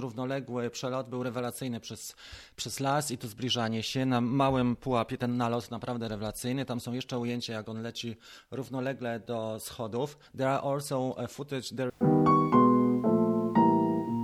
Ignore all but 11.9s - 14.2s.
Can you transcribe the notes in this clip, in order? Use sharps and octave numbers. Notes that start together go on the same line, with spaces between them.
D#3 G3 B3
C#6
B2 G#3 B3 C6
A#2 F3 A3
A2 E3 G3 A#3 A#5
A#2